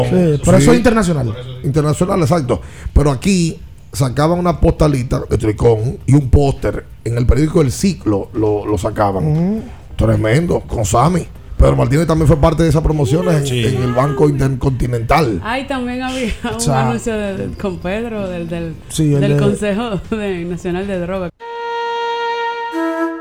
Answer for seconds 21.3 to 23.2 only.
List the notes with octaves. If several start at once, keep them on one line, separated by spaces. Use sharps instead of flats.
A#4
E4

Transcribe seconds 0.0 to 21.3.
Sí, pero eso es internacional. Internacional, exacto. Pero aquí sacaban una postalita de Tricón y un póster. En el periódico El Ciclo lo, lo sacaban. Tremendo, con Sammy. Pedro Martínez también fue parte de esas promociones en, en el Banco Intercontinental. Ahí también había un sea, anuncio de- de- con Pedro del, del, Sí, el del de- Consejo de- Nacional de Droga.